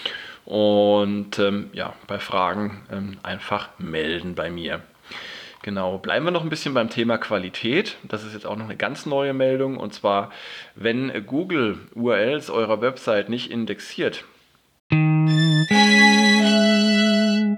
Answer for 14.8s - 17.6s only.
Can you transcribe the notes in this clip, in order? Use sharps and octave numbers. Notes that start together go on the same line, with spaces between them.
D#3
A6
G#3 C#4 G#5 B6
E5 F#6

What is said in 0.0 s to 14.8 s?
Und ähm, ja, bei Fragen ähm, einfach melden bei mir. Genau, bleiben wir noch ein bisschen beim Thema Qualität. Das ist jetzt auch noch eine ganz neue Meldung. Und zwar, wenn Google URLs eurer Website nicht indexiert,